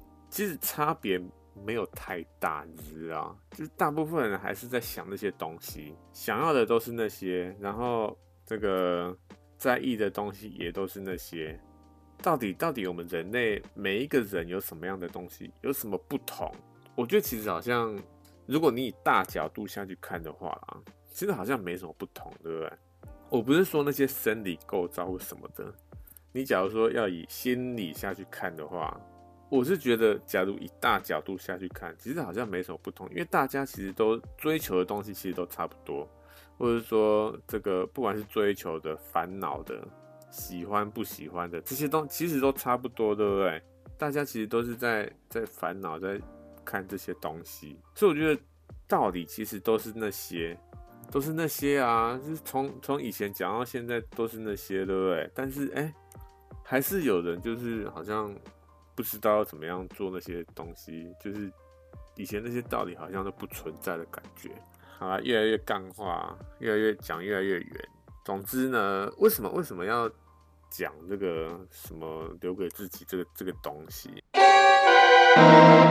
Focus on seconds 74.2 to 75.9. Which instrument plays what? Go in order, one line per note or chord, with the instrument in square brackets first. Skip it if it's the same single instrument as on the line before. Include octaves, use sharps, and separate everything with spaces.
[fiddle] G4 C#5
[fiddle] F4 [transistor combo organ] B4 F#5 G5
[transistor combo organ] E3 A#3 C4 [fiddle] D#4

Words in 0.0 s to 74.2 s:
其实差别没有太大，你知道？就是大部分人还是在想那些东西，想要的都是那些，然后这个在意的东西也都是那些。到底到底我们人类每一个人有什么样的东西，有什么不同？我觉得其实好像，如果你以大角度下去看的话啊。其实好像没什么不同，对不对？我不是说那些生理构造或什么的。你假如说要以心理下去看的话，我是觉得，假如以大角度下去看，其实好像没什么不同，因为大家其实都追求的东西其实都差不多。或者说这个不管是追求的、烦恼的、喜欢不喜欢的这些东，其实都差不多，对不对？大家其实都是在在烦恼，在看这些东西，所以我觉得道理其实都是那些，都是那些啊，就是从从以前讲到现在都是那些，对不对？但是哎、还是有人就是好像不知道要怎么样做那些东西，就是以前那些道理好像都不存在的感觉。好啦，越来越干话，越来越讲越来越远。总之呢，为什么为什么要讲这个什么留给自己这个这个东西？